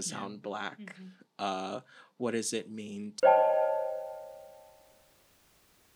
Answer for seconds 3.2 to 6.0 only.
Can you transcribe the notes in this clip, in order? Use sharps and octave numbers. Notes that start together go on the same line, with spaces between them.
C5 C#5 D#5 G5 A5